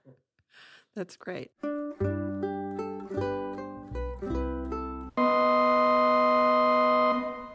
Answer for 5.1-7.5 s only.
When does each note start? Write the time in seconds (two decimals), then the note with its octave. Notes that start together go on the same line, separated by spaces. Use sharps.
5.17 B3 D#5 C6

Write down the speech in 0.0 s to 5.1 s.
That's great.